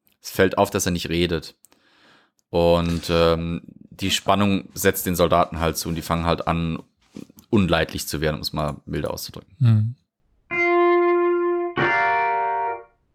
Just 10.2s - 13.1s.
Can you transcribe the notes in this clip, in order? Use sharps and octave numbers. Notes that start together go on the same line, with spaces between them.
F4
F#4 G4 A#4 D5 F5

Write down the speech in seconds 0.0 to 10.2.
Es fällt auf, dass er nicht redet. Und ähm, die Spannung setzt den Soldaten halt zu und die fangen halt an, unleidlich zu werden, um es mal milder auszudrücken. Hm.